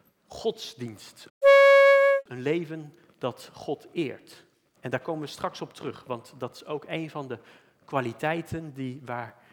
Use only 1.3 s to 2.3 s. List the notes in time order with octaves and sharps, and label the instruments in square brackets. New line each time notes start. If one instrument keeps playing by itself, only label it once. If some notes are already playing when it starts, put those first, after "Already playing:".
[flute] C#5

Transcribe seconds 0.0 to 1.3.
godsdienst.